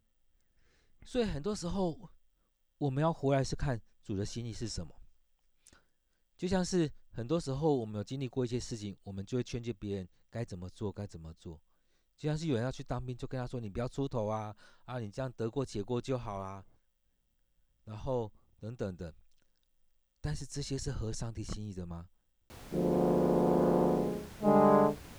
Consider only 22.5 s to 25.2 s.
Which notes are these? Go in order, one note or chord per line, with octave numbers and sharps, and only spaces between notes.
D2 F3 G#3 B3
D3 G3 G#3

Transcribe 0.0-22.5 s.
所以很多时候，我们要回来是看主的心意是什么。就像是很多时候我们有经历过一些事情，我们就会劝诫别人该怎么做，该怎么做。就像是有人要去当兵，就跟他说：“你不要出头啊，啊，你这样得过且过就好啊。”然后等等的。但是这些是合上帝心意的吗？